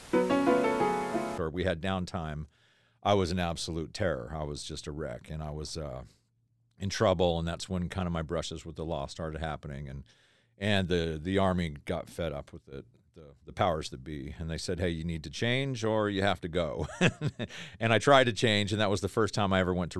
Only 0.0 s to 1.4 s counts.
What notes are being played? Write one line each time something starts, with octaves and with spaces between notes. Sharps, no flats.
F#3 B3 B4
C#4 C#5
A3 B3 F4 B4
A4
F#3 G#4
A3 F4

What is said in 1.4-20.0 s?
or we had downtime, I was an absolute terror. I was just a wreck, and I was uh, in trouble, and that's when kind of my brushes with the law started happening. And and the the army got fed up with it. The, the powers that be, and they said, "Hey, you need to change, or you have to go." and I tried to change, and that was the first time I ever went to